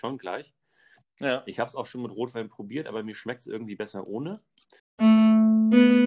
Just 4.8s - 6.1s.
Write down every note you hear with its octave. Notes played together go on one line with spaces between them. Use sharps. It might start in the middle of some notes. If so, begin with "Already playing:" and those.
A3
B3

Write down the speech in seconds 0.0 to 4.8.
schon gleich. Ja. Ich habe es auch schon mit Rotwein probiert, aber mir schmeckt es irgendwie besser ohne.